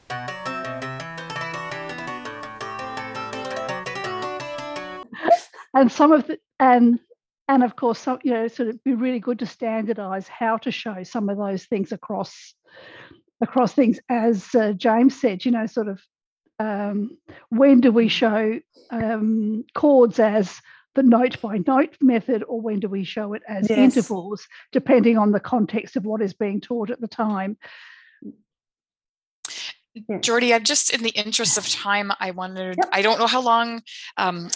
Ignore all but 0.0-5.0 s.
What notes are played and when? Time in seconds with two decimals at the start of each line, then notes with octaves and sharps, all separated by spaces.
0.10 B2 F#5
0.28 F#3 D5
0.45 C4 E5
0.64 B2
0.82 C3 E5
1.00 E3
1.18 B3 C5
1.30 A4
1.36 E3
1.41 E4
1.54 D4 F#4
1.71 E3 G4
1.89 B3
1.98 E4
2.07 D4 F#4
2.25 A2
2.43 A2
2.61 A2 G4
2.79 C4
2.97 A2 A4
3.15 G3 A4
3.33 C4 A4
3.45 C5
3.50 A2
3.56 E5
3.69 F#3 D5
3.86 F#3 B4
3.95 G4
4.04 A2 F#4
4.22 D4
4.40 D4 E4
4.58 D4
4.76 F#3 F#4